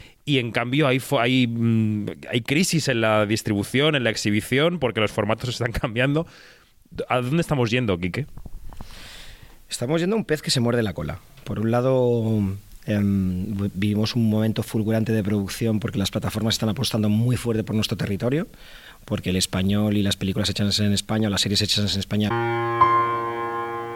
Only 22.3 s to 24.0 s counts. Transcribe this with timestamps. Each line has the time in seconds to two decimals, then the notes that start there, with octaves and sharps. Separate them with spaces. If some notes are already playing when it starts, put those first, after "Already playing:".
Already playing: A#2
22.81 C6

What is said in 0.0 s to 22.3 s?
Y en cambio hay, hay, mm, hay crisis en la distribución, en la exhibición, porque los formatos están cambiando. ¿A dónde estamos yendo, Quique? Estamos yendo a un pez que se muerde la cola. Por un lado, em, vi- vivimos un momento fulgurante de producción porque las plataformas están apostando muy fuerte por nuestro territorio, porque el español y las películas hechas en España o las series hechas en España